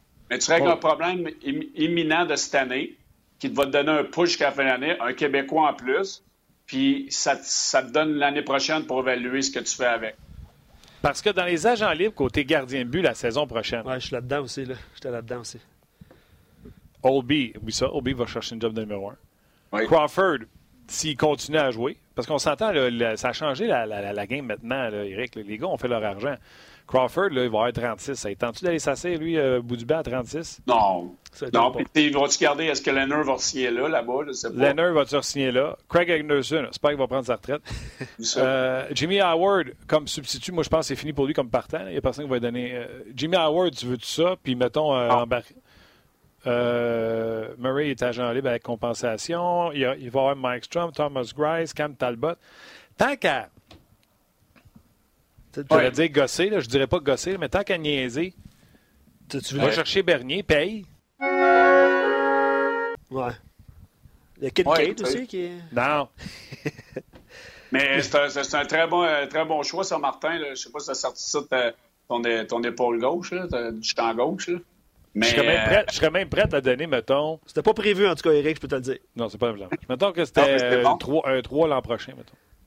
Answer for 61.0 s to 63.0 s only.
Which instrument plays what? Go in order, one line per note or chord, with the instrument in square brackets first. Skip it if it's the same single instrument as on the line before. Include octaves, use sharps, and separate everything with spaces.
[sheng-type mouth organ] C#4 F#4 F#5
F5
B4
C#5
B4
C#4 G#4 A#4